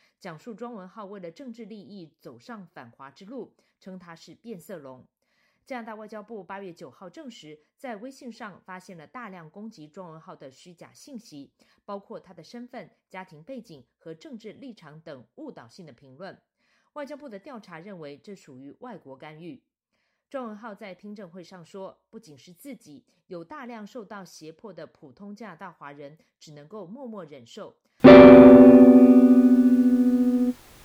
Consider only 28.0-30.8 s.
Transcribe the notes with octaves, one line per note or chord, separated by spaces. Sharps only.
B3 C4 F#4 G4 D5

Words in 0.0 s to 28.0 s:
讲述庄文浩为了政治利益走上反华之路，称他是变色龙。加拿大外交部八月九号证实，在微信上发现了大量攻击庄文浩的虚假信息，包括他的身份、家庭背景和政治立场等误导性的评论。外交部的调查认为，这属于外国干预。庄文浩在听证会上说：“不仅是自己，有大量受到胁迫的普通加拿大华人只能够默默忍受。”